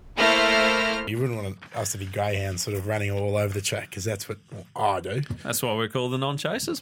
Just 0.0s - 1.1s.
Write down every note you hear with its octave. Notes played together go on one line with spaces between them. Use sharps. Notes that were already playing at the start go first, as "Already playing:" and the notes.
A3 A#3 E4 C5 F6 A#6